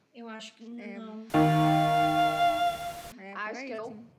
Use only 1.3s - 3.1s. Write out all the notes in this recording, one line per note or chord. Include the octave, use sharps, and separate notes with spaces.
D#3 F5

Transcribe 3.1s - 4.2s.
é Acho por aí, que eu- sim.